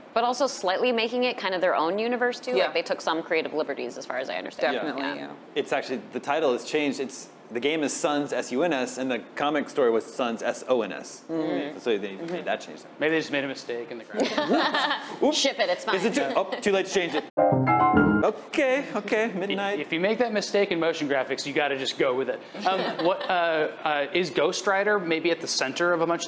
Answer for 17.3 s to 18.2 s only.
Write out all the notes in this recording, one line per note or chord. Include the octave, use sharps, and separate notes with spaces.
D4 C5 D#5 F5 G5
C3
F#5 G#5 E6 C7
F#5 C6
E1 D2 F6
G#2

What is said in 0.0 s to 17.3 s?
but also slightly making it kind of their own universe too. Yeah. Like they took some creative liberties, as far as I understand. Definitely, Yeah. yeah. It's actually the title has changed. It's the game is Suns S U N S, and the comic story was Suns S O N S. Mm-hmm. So they made that change. Maybe they just made a mistake in the graphics. Ship it. It's fine. Is it too, oh, too late to change it?